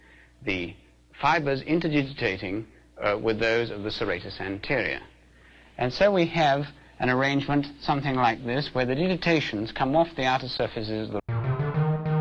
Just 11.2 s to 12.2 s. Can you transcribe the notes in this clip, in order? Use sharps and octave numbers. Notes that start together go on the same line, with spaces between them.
A#2
C3
D3
D#3
D#3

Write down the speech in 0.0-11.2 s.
the fibers interdigitating uh, with those of the serratus anterior. And so we have an arrangement something like this, where the digitations come off the outer surfaces of the